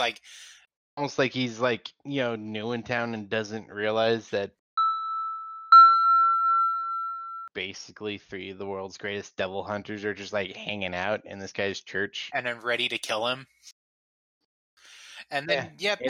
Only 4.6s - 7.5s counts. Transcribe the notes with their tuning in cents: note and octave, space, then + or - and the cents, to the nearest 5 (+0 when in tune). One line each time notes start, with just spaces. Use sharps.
E6 +0
E6 +40